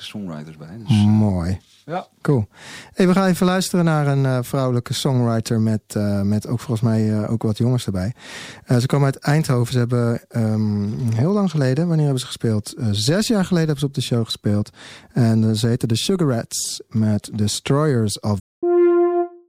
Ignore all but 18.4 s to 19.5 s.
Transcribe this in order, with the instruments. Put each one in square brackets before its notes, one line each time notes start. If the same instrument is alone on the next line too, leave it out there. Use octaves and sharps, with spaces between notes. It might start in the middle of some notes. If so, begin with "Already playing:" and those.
[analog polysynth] F4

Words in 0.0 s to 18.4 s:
songwriters bij. Dus, Mooi. Ja. Cool. Hey, we gaan even luisteren naar een uh, vrouwelijke songwriter met, uh, met ook volgens mij uh, ook wat jongens erbij. ze komen uit Eindhoven. Ze hebben um, heel lang geleden, wanneer hebben ze gespeeld? zes jaar geleden hebben ze op de show gespeeld. En ze heten de Sugarettes met Destroyers of